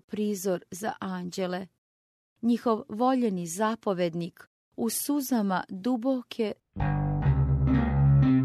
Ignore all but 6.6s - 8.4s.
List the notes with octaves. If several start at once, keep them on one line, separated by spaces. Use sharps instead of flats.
G1 G2
C#2 C3
C4
C#2 C#3 A#3
C3 C4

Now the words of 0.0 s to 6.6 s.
prizor za anđele? Njihov voljeni zapovednik u suzama duboke